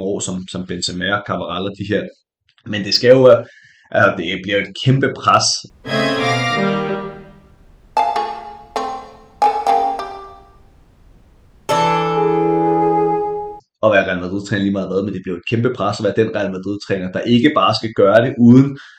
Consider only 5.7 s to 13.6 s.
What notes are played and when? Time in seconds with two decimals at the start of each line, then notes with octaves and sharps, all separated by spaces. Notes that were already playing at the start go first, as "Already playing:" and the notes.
5.86 C#3 A3 C4 D#5 E5 G#6
6.20 B2 F5 D6 A#6
6.53 D#3 G3 A#3
7.97 F5 G#5 A5
8.16 A3 F4 G#4
8.76 A3 C4
9.42 A4 G5 G#5
9.67 C#3 A#3 G5
9.99 G4
11.69 E3 D4 A4
12.17 G#4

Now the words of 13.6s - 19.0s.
at være Real Madrid-træner lige meget hvad, men det bliver et kæmpe pres at være den Real Madrid-træner, der ikke bare skal gøre det uden